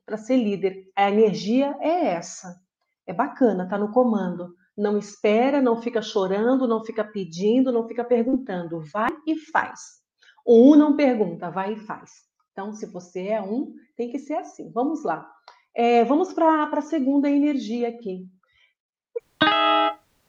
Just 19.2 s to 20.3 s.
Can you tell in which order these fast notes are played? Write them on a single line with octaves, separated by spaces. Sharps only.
D#4 G#4 E5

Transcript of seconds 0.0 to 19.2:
para ser líder. A energia é essa. É bacana, tá no comando. Não espera, não fica chorando, não fica pedindo, não fica perguntando. Vai e faz. O um não pergunta, vai e faz. Então, se você é um, tem que ser assim. Vamos lá. É, vamos para a segunda energia aqui. E